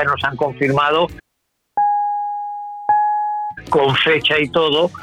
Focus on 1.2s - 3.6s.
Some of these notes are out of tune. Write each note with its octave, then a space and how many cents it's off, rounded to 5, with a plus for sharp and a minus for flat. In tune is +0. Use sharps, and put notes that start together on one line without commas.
G#5 -15
G#5 +15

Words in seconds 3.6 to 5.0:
con fecha y todo